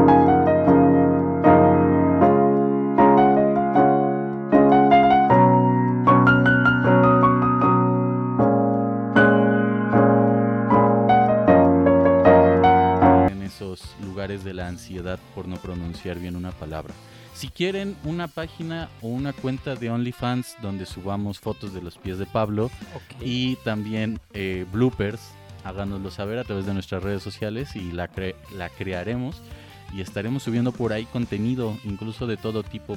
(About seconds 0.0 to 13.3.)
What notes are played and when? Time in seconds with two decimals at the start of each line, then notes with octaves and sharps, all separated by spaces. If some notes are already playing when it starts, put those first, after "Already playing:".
Already playing: F#2 C#3 F3 A#3 D#4
0.08 G#5
0.28 F#5
0.47 D#5
0.66 F#2 C#3 F3 A#3 D#4
1.44 F#2 C#3 F3 A#3 D#4 D#5
2.21 C#3 G#3 C#4 F4
2.98 C#3 G#3 C#4 F4 A#5
3.17 F#5
3.37 D#5
3.56 F5
3.75 C#3 G#3 C#4 F4 F#5
4.52 C#3 G#3 C#4 F4 D#5
4.72 F#5
4.91 F5
5.03 F5
5.10 F#5
5.30 B2 F#3 C#4 A#5
6.07 B2 F#3 C#4 C#6
6.27 F6
6.46 F#6
6.65 F6
6.84 B2 F#3 C#4
7.03 D#6
7.23 C#6
7.42 D#6
7.61 B2 F#3 C#4 D#6
8.39 A#2 G#3 C#4
9.16 A#2 G#3 C#4 F#6
9.93 A#2 G#3 C#4
10.70 A#2 G#3 C#4 B5
11.09 F#5
11.28 D#5
11.47 F#2 F3 A#3 C#4 D#5
11.86 C#5
12.05 C#5
12.25 F#2 F3 A#3 C#4 D#5
12.64 F#5
13.02 F#2 F3 A#3 C#4 F#5